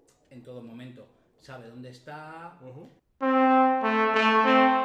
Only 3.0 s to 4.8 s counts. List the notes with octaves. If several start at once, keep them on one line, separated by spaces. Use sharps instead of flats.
C4
A3
A3
C4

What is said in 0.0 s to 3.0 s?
en todo momento. Sabe dónde está,